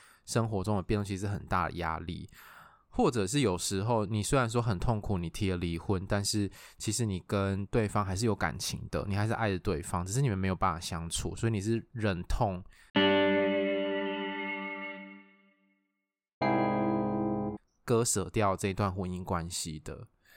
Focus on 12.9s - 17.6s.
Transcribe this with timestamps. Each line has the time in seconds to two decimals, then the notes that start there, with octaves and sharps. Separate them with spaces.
12.96 G3 D4
16.41 C2 G#2 E4 G#4 G5 C7